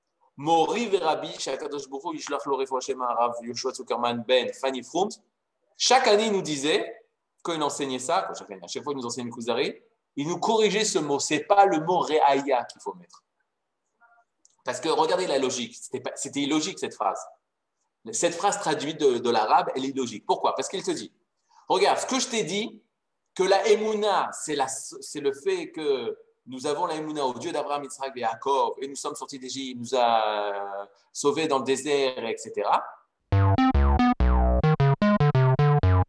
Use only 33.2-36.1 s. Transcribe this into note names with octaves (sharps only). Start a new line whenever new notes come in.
G2
C4
C#2
B3
B1
D#3
C#3
G#3
D3
C3
D3
F#2